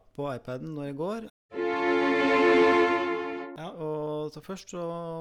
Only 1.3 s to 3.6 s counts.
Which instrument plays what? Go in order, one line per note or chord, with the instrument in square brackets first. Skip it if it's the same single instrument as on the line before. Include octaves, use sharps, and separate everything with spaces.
[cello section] C#4 F4 A4